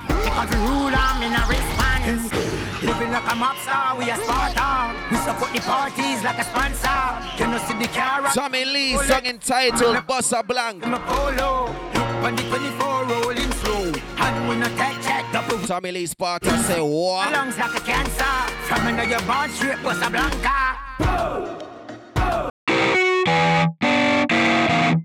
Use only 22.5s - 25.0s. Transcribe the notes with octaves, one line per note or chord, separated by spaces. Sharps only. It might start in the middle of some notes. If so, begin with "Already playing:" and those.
E4 G4 A#4 C5
F#4
E3 B4 D5 G#5
B3 D4
A#3 E4 C5 E5 F5
E3 A3 B3 D#4 F5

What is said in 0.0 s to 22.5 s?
Me country ruler, me no response. Living like a mob star, we a Sparta. We support the parties like a sponsor. You know see the car. Tommy Lee song entitled Bossa Blanc. I'm a polo. When the 24 rolling slow. And we no take check double. Tommy Lee Sparta say what? Lungs like a cancer. From under your born straight Bossa Blanca.